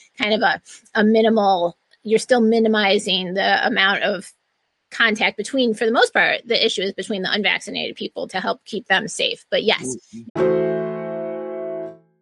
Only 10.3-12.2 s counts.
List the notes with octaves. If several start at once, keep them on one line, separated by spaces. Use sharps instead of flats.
E3 A3 F#4 C5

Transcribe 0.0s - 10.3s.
kind of a, a minimal, you're still minimizing the amount of contact between, for the most part, the issue is between the unvaccinated people to help keep them safe. But yes, mm-hmm.